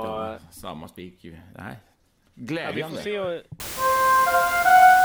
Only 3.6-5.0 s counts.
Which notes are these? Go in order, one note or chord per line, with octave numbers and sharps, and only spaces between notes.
C5
F5
F#5